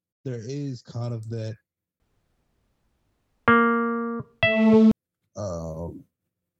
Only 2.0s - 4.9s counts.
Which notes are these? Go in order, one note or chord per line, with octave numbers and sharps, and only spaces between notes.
A#3
A3 E5